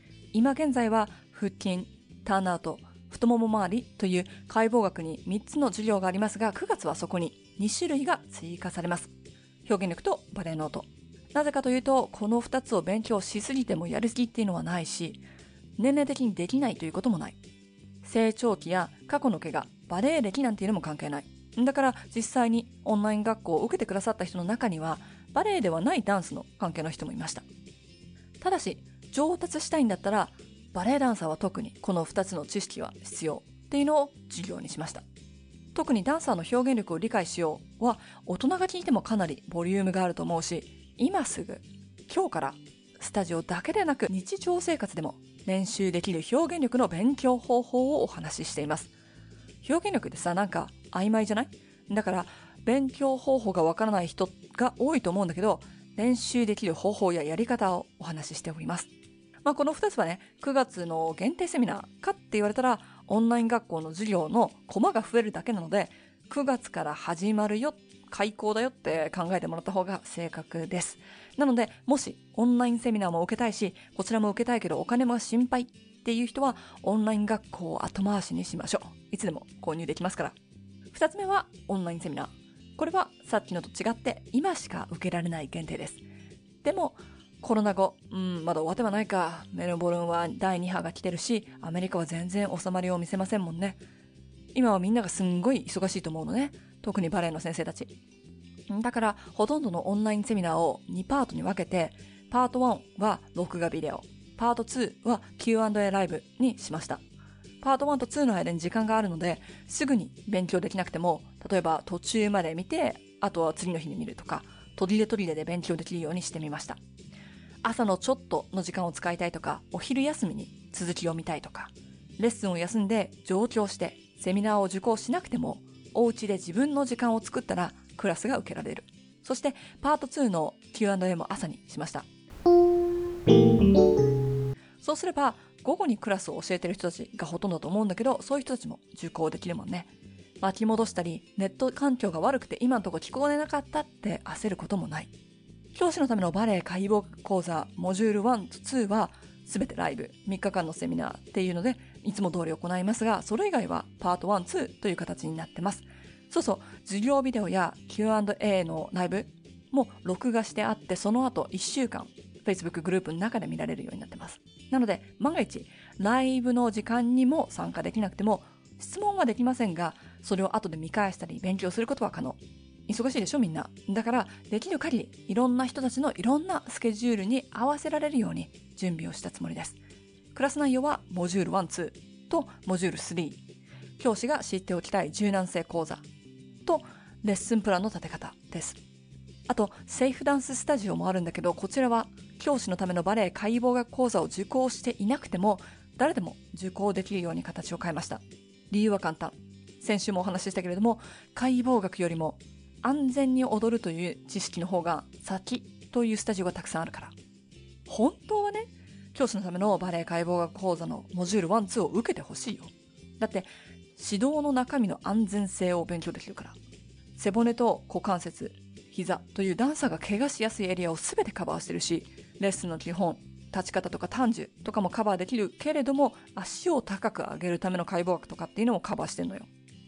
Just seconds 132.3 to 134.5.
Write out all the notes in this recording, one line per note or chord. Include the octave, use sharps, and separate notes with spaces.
F4
A#2 E3 A3 A#3 G4
D#2 G3
D4 F#4 A4
C3 G#4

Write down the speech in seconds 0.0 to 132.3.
今現在は腹筋、ターンアウト、太もも周りという解剖学に3つの授業がありますが9月はそこに2種類が追加されます。表現力とバレエノート。なぜかというと、この二つを勉強しすぎてもやる気っていうのはないし、年齢的にできないということもない。成長期や過去の怪我、バレエ歴なんていうのも関係ない。だから実際にオンライン学校を受けてくださった人の中には、バレエではないダンスの関係の人もいました。ただし、上達したいんだったら、バレエダンサーは特にこの二つの知識は必要っていうのを授業にしました。特にダンサーの表現力を理解しようは、大人が聞いてもかなりボリュームがあると思うし、今すぐ、今日からスタジオだけでなく日常生活でも練習できる表現力の勉強方法をお話ししています。表現力ってさ、なんか曖昧じゃない？だから、勉強方法がわからない人が多いと思うんだけど、練習できる方法ややり方をお話ししております。まあ、この二つはね、9月の限定セミナーかって言われたら、オンライン学校の授業のコマが増えるだけなので、9月から始まるよ 開講だよって考えてもらった方が正確です。なので、もしオンラインセミナーも受けたいし、こちらも受けたいけどお金も心配っていう人は、オンライン学校を後回しにしましょう。いつでも購入できますから。二つ目は、オンラインセミナー。これはさっきのと違って今しか受けられない限定です。でも、コロナ後、うん、まだ終わってはないか。メルボルンは第2波が来てるし、アメリカは全然収まりを見せませんもんね。今はみんながすんごい忙しいと思うのね。特にバレエの先生たち。だから、ほとんどのオンラインセミナーを2パートに分けて、パート1は録画ビデオ、パート2は Q&A ライブにしました。パート1と2の間に時間があるので、すぐに勉強できなくても、例えば途中まで見て、あとは次の日に見るとか、途切れ途切れで勉強できるようにしてみました。朝のちょっとの時間を使いたいとか、お昼休みに続きを見たいとか、レッスンを休んで上京してセミナーを受講しなくても、お家で自分の時間を作ったらクラスが受けられる。そしてパート2の Q&A も朝にしました。